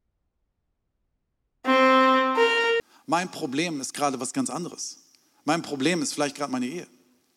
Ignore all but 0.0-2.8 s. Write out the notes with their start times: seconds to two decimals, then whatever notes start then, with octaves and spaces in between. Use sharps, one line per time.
1.67 C4
2.37 A#4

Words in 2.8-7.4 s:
Mein Problem ist gerade was ganz anderes. Mein Problem ist vielleicht gerade meine Ehe.